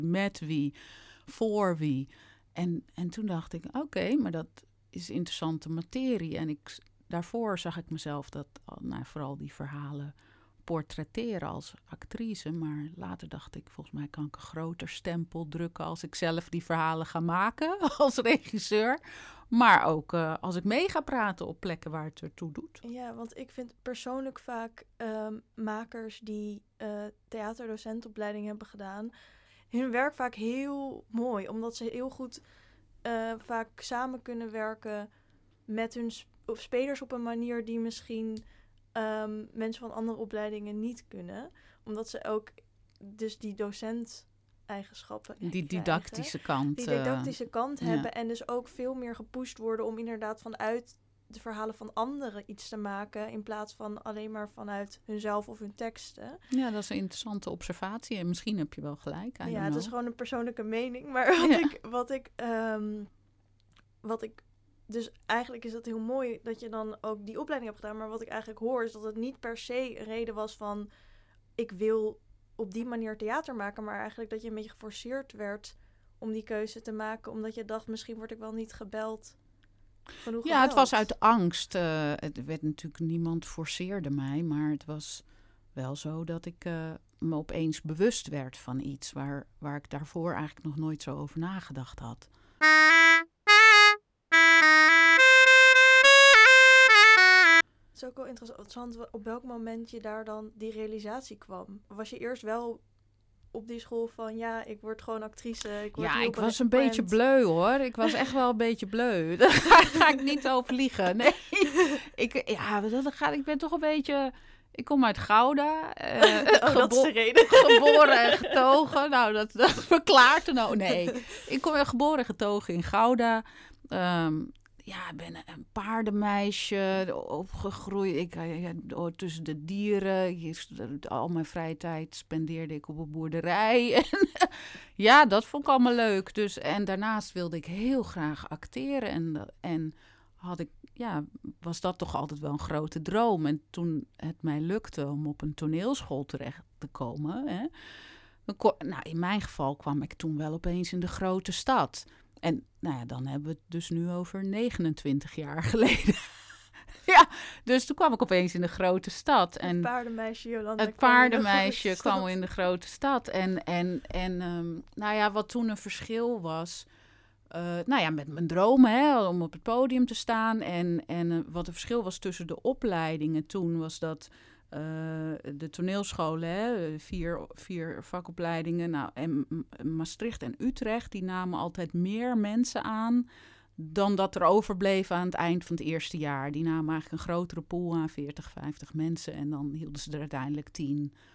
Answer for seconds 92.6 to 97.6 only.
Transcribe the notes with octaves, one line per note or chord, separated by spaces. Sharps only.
D#4
E4
G#4
A4
G#4
E4
D#4
E4
C5
C5
C5
C#5
A4
C5
A4
G#4
A4
F#4
E4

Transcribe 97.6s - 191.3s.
Het is ook wel interessant op welk moment je daar dan die realisatie kwam. Was je eerst wel op die school van ja, ik word gewoon actrice. Ik word Ja, ik was een beetje bleu hoor. Ik was echt wel een beetje bleu. Daar ga ik niet over liegen. Nee, ik, ja, dat gaat, ik ben toch een beetje. Ik kom uit Gouda. eh, Oh, dat is de reden. geboren en getogen. Nou, dat, dat verklaart het nou. Nee, ik kom weer geboren en getogen in Gouda. Ehm, ja, ben een paardenmeisje, opgegroeid. Ik, eh, oh, tussen de dieren. Je- Al mijn vrije tijd spendeerde ik op een boerderij. En, ja, dat vond ik allemaal leuk. Dus, en daarnaast wilde ik heel graag acteren. En, en had ik, ja, was dat toch altijd wel een grote droom. En toen het mij lukte om op een toneelschool terecht te komen... Hè, nou, in mijn geval kwam ik toen wel opeens in de grote stad. En nou ja, dan hebben we het dus nu over 29 jaar geleden. ja, dus toen kwam ik opeens in de grote stad. En Het paardenmeisje Jolanda. het kwam paardenmeisje kwam in de grote stad. En, en, en ehm, nou ja, wat toen een verschil was. eh, nou ja, met mijn dromen hè, om op het podium te staan. En, en eh, wat het verschil was tussen de opleidingen toen was dat. Eh, de toneelscholen, hè, vier, vier vakopleidingen. Nou, en Maastricht en Utrecht, die namen altijd meer mensen aan dan dat er overbleef aan het eind van het eerste jaar. Die namen eigenlijk een grotere pool aan, 40, 50 mensen. En dan hielden ze er uiteindelijk 10